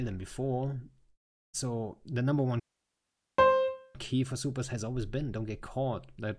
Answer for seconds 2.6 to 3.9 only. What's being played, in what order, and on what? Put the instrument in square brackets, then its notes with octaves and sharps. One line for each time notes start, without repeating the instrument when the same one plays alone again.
[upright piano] C5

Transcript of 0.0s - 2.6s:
them before. So the number one